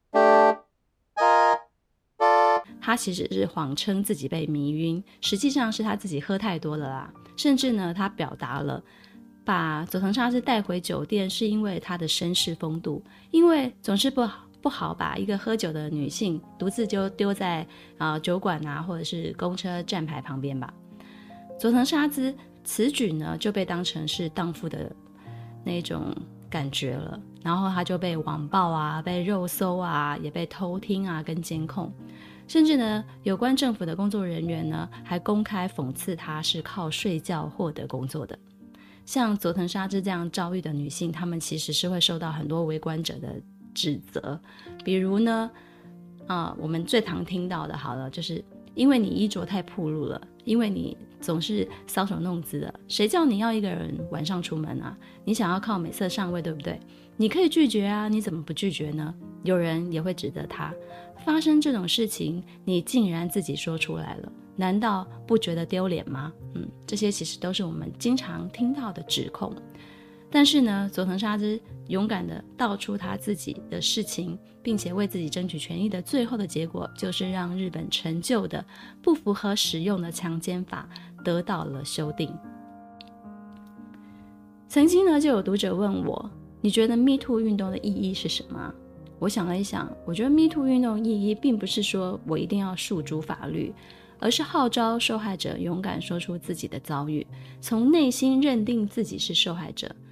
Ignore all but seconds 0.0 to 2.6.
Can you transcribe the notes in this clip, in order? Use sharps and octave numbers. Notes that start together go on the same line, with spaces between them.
A3 D4 G4
F4 A#4 D#5 G#5
F4 A4 D5